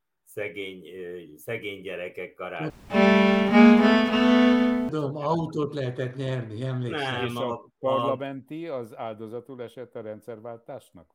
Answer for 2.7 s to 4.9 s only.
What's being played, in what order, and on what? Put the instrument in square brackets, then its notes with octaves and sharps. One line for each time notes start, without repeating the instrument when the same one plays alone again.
[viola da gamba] G3 A3
G#3 A#3
A3 B3
A3 B3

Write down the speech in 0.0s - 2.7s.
szegény, szegény gyerekek karácsony.